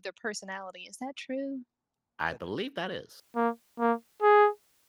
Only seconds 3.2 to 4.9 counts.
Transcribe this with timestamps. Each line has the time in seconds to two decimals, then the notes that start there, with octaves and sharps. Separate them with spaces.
3.36 A#3
3.79 A#3
4.22 G#4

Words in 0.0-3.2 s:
their personality. Is that true? I believe that is.